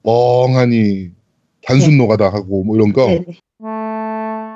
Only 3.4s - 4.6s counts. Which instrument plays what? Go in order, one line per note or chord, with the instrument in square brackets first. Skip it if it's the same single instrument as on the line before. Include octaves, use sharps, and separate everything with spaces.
[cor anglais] A3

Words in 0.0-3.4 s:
멍하니 단순 노가다 하고 뭐 이런 거. 네네.